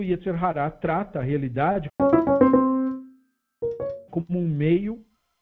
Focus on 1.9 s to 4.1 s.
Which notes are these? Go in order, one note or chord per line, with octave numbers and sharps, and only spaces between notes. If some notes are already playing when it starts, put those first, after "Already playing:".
C#4
E4
C#4
C4
C4
A#4
C#5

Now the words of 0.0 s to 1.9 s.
Yetzer Hará trata a realidade